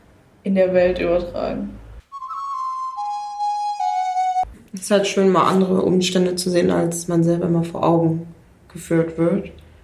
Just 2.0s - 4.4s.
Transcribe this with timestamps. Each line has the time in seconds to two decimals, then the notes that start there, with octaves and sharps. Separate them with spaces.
2.12 C#6
2.20 C6
2.29 E6
2.34 C#6
2.54 C6
2.97 G#5
3.39 G#5
3.80 F#5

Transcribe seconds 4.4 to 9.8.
Es ist halt schön, mal andere Umstände zu sehen, als man selber immer vor Augen geführt wird.